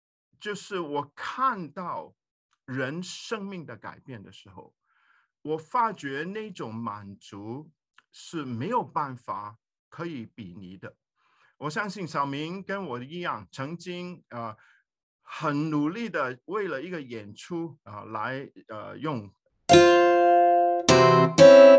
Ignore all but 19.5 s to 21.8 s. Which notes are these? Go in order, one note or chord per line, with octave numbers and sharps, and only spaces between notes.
F4 C5 F5
C3 E3 C4 F#4 C5
C4 C#4 E4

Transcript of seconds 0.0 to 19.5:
就是我看到人生命的改变的时候。我发觉那种满足是没有办法可以比拟的。我相信小明跟我一样，曾经啊很努力的为了一个演出啊来呃用